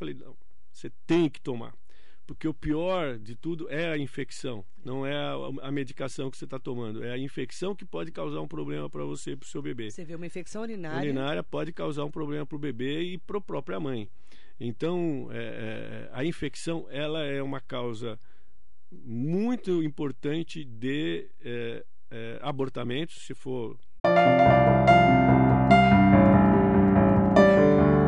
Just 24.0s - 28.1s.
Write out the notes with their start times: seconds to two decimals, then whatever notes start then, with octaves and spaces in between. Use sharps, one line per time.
24.04 F3 D5
24.16 F5
24.25 C3 D5
24.39 F5
24.45 C2 D5
24.67 C2
24.87 F3 F5
25.08 C3
25.28 C2
25.50 C2
25.70 G3 F5
25.91 G2
26.13 A1
26.33 A1
26.53 G3
26.74 G2
26.96 A1
27.16 A1
27.36 G3 D5
27.57 D3
27.78 D2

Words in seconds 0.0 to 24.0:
Falei, não, você tem que tomar. Porque o pior de tudo é a infecção, não é a, a medicação que você está tomando. É a infecção que pode causar um problema para você e para o seu bebê. Você vê uma infecção urinária. Urinária pode causar um problema para o bebê e para a própria mãe. Então, é, é, a infecção ela é uma causa muito importante de é, é, abortamento, se for